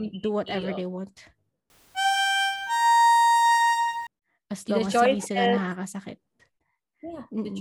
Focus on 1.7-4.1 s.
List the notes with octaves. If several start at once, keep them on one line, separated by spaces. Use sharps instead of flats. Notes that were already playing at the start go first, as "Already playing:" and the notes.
G5
A#5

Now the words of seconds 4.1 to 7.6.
As The long as hindi sila nakakasakit. Yeah, the Mm-mm.